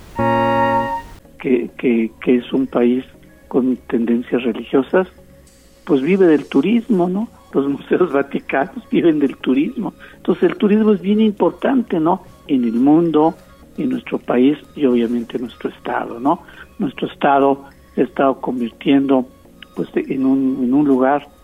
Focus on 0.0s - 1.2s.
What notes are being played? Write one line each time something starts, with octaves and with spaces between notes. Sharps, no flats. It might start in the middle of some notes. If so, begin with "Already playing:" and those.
A#2 C#4 A#5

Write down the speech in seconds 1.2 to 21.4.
que, que, que es un país con tendencias religiosas, pues vive del turismo, ¿no? Los museos vaticanos viven del turismo. Entonces el turismo es bien importante, ¿no? En el mundo, en nuestro país y obviamente en nuestro estado, ¿no? Nuestro estado se ha estado convirtiendo pues en un, en un lugar,